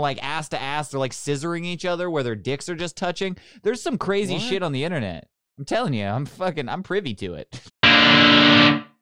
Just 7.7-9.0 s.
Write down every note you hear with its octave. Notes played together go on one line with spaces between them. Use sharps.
D3 A#3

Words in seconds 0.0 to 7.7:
like ass to ass. They're like scissoring each other where their dicks are just touching. There's some crazy What? shit on the internet. I'm telling you, I'm fucking, I'm privy to it.